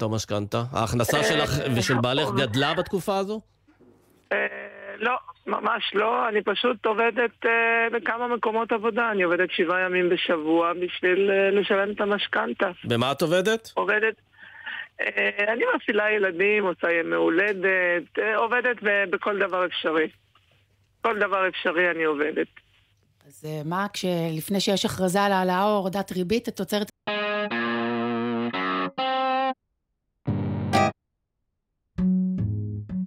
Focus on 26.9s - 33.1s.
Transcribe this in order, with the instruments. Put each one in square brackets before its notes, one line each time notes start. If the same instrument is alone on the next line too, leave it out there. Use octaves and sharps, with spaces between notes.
[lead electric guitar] G#3
A#2
F#2
C4
[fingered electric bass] G2 A#2 D3
[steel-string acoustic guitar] G#2 E4 D#5 [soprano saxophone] G4
[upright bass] F#3
E2 G#2
F#3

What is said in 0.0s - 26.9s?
את המשכנתה? ההכנסה אה, שלך ושל בעלך נכון. גדלה בתקופה הזו? אה, לא, ממש לא. אני פשוט עובדת אה, בכמה מקומות עבודה. אני עובדת שבעה ימים בשבוע בשביל לשלם את המשכנתה. במה את עובדת? עובדת... אני מפעילה ילדים, עושה ימי הולדת, עובדת בכל דבר אפשרי. כל דבר אפשרי אני עובדת. אז אה, מה, כשלפני שיש הכרזה על העלאה או הורדת ריבית, את עוצרת